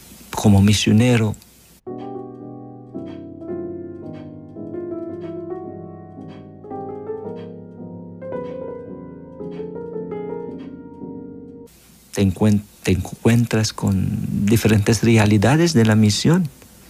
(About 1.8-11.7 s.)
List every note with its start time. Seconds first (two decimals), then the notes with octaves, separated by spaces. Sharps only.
1.87 B2 G#3 B3 D4 F#4
2.01 G4
2.15 F#4
2.40 B2 G#3 B3 D4
2.94 F#2 D3 F#3 A3 C4 E4
3.41 E4
3.48 F#2 D3 F#3 A3 C4 F4
4.02 G#2 D#3 G#3 B3 D4
4.56 G#2 D#3 G#3 B3 D4 E4
4.74 F4
4.91 E4
5.09 G2 E3 G#3 F4
5.23 E4
5.36 F4
5.50 F#4
5.63 G2 E3 G#3
6.17 G2 D#3 G#3 C4
6.64 G#4
6.70 G2 D#3 G#3 C4 G4
6.89 G#4
7.07 A4
7.24 G#2 F3 G#3 B3 A#4
7.78 G#2 F3 G#3 B3
8.22 C5
8.32 E2 C#3 F#3 B4
8.50 C5
8.61 A#4
8.68 B4
8.86 E2 C#3 F#3
9.39 F2 D3 F3 A3 G#4
9.57 A4
9.75 A#4
9.93 F2 D3 F3 A3 A4
10.11 G#4
10.29 A#4
10.47 F2 C#3 F#3 A#3 D4
11.01 F2 C#3 F#3 A#3 D4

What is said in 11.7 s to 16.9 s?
te, encuentras con diferentes realidades de la misión,